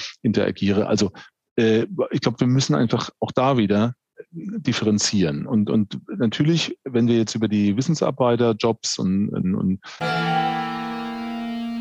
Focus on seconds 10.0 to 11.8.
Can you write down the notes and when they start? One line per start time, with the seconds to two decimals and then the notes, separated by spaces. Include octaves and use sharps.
10.01 E3 A3 A#3 F#5 F6
10.26 G5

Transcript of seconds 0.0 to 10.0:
interagiere. Also äh, ich glaube, wir müssen einfach auch da wieder differenzieren. Und, und natürlich, wenn wir jetzt über die Wissensarbeiterjobs und, und, und